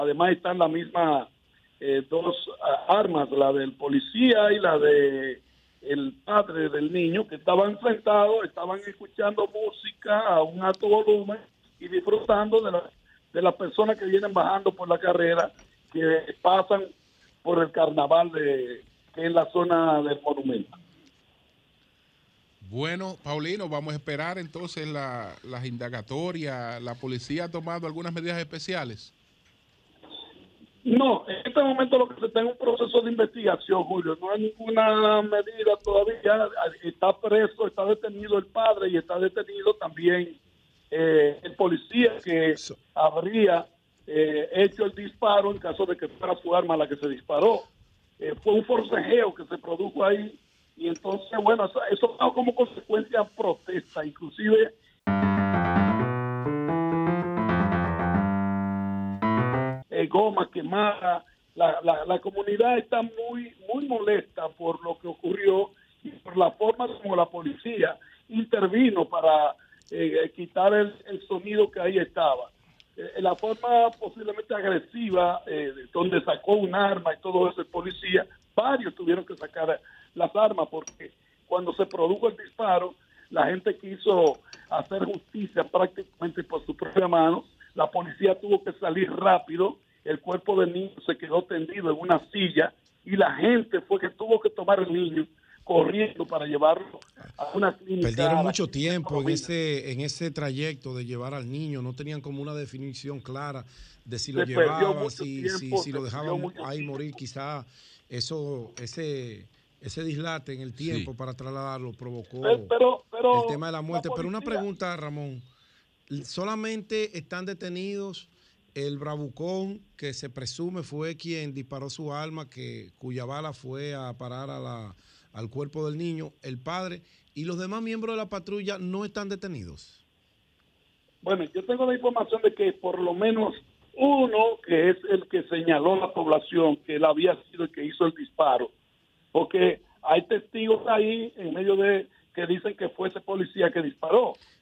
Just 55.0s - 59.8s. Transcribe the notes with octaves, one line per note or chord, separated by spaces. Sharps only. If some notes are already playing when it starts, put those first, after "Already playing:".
G2
G2
G2
F2
F2
G2
A2
B2
D3
E3
E3
F3
F3
A2
F2
G2
F2
E2
F2
G2
A2
B2
C3